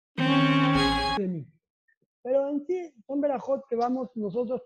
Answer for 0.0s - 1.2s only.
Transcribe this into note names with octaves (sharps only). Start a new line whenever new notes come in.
D#3 C4 C#4
A1 G#4 G#5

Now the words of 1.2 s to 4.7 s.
de mí. Pero en sí son verajot que vamos nosotros